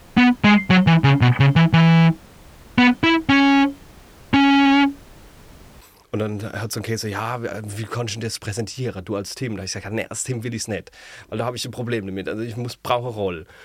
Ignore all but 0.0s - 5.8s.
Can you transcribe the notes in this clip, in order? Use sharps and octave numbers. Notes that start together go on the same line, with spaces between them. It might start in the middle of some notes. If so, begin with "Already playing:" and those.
B3
G#3
F#3
E3
C#3
B2
C#3
E3
E3
B3
E4
C#4
C#4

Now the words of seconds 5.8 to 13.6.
Und dann hat so ein Käse, ja, wie kannst du das präsentieren, du als Team? Da ich gesagt, nee, als Team will ich es nicht, weil da habe ich ein Problem damit. Also ich muss, brauche eine Rolle.